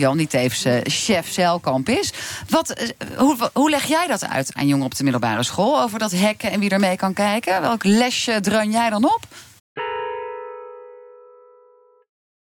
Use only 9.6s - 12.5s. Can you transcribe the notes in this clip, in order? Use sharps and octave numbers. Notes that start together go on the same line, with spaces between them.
G#4 A4 B4 A#5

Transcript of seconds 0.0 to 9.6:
Jan, die tevens eh, chef Zeilkamp is. Wat, eh, hoe, hoe leg jij dat uit aan jongeren op de middelbare school? Over dat hacken en wie er mee kan kijken? Welk lesje dreun jij dan op?